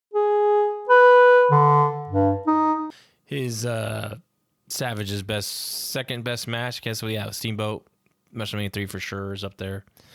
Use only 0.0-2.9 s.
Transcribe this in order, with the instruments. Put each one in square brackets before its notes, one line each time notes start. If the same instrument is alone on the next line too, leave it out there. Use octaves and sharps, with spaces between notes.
[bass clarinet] G#4
B4
D3
G2
D#4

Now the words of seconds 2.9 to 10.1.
his uh Savage's best, second best match. Guess what? Yeah, Steamboat WrestleMania three for sure is up there.